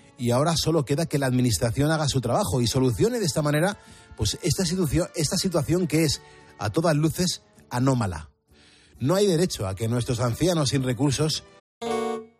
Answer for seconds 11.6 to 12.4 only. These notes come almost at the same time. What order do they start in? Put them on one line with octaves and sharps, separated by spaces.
A#3 D3 F#4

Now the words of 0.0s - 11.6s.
y ahora solo queda que la administración haga su trabajo y solucione de esta manera pues esta situación, esta situación que es a todas luces anómala. No hay derecho a que nuestros ancianos sin recursos